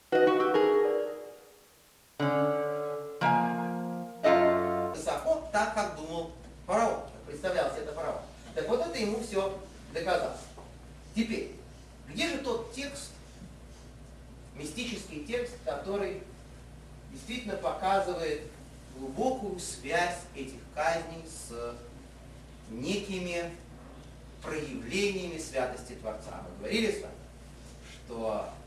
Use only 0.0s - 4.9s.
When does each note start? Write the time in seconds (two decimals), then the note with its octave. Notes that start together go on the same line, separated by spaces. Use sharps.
0.12 D#4 F#4 B4 D#5
0.27 F#4 F5 F#5
0.40 G4 E6
0.54 G#4 A#4
0.85 D5
2.20 D3 C#4
3.21 F3 A#3 E5 G#5
4.23 F#2 F4 A4 D#5 E5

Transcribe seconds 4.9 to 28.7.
высоко, так, как думал фараон, как представлял себе это фараон. Так вот это ему все доказал. Теперь, где же тот текст, мистический текст, который действительно показывает глубокую связь этих казней с некими проявлениями святости Творца. Мы говорили с вами, что